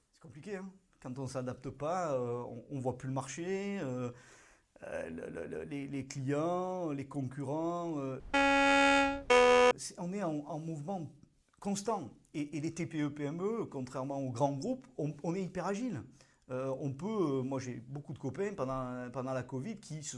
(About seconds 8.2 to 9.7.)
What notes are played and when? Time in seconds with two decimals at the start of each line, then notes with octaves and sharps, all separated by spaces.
8.34 C#4
9.30 B3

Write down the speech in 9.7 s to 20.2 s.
on est en mouvement constant. Et, les TPE-PME, contrairement aux grands groupes, on, est hyper agile. Euh, on peut, euh, moi j'ai beaucoup de copains pendant, pendant la Covid qui se